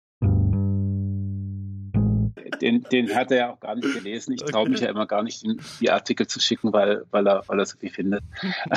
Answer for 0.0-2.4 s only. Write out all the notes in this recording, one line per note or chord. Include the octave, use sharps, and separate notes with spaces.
D2 G2 B2
G2
A1 G#3